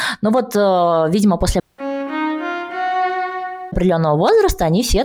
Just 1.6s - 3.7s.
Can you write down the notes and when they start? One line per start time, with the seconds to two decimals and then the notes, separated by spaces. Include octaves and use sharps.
1.79 C#4
2.09 D#4
2.40 F4
2.71 F#4